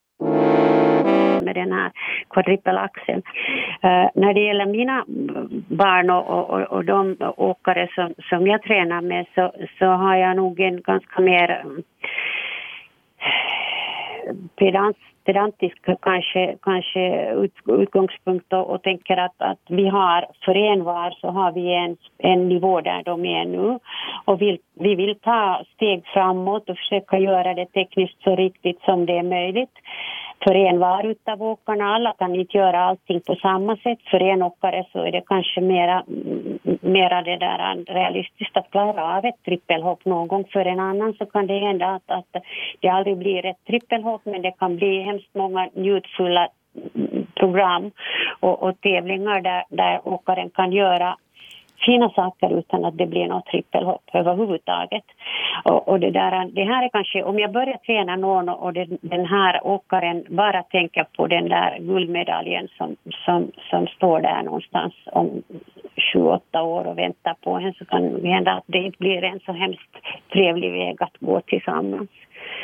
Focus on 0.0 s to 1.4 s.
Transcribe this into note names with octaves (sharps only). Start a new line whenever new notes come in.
D#3 A3 C#4 E4 F4
G3 B3 C#4 E4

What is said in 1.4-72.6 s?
med den här quadripelaxeln. Uh, eh, när det gäller mina barn och, och, och de åkare som, som jag tränar med så, så har jag nog en ganska mer eh, pedant pedantisk kanske, kanske ut, utgångspunkt och, och, tänker att, att vi har för en var så har vi en, en nivå där de är nu. Och vill, vi vill ta steg framåt och försöka göra det tekniskt så riktigt som det är möjligt för en var utav åkarna. Alla kan inte göra allting på samma sätt. För en åkare så är det kanske mera, mera det där realistiskt att klara av ett trippelhopp någon gång. För en annan så kan det hända att, att det aldrig blir ett trippelhopp men det kan bli hemskt många njutfulla program och, och tävlingar där, där åkaren kan göra fina saker utan att det blir något trippelhopp överhuvudtaget. Och, och det, där, det här är kanske, om jag börjar träna någon och den, den här åkaren bara tänker på den där guldmedaljen som, som, som står där någonstans om sju, åtta år och väntar på en så kan det hända att det inte blir en så hemskt trevlig väg att gå tillsammans.